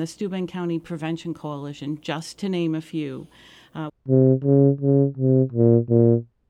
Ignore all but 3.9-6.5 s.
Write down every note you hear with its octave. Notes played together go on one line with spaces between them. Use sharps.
C3
C#3
C#3
C3
A#2
A#2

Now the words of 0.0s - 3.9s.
the Steuben County Prevention Coalition, just to name a few. Uh,